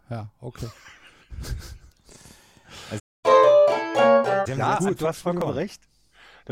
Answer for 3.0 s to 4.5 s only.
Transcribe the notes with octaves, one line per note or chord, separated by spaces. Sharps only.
E4 A4 C5 D#5
G#4 D5
E4 G4 A4
A#3 C#5 G#5
G3 A#3 G5